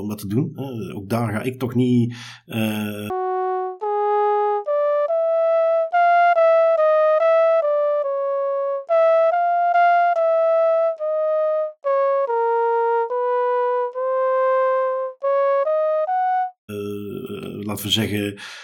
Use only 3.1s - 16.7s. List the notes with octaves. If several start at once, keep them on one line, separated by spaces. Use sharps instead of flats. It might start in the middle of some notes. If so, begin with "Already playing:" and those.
Already playing: F#4
G#4
D5
E5
F5
E5
D#5
E5
D5
C#5
E5
F5
F5
E5
D#5
C#5
A#4
B4
C5
C#5
D#5
F#5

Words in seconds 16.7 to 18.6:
laten we zeggen,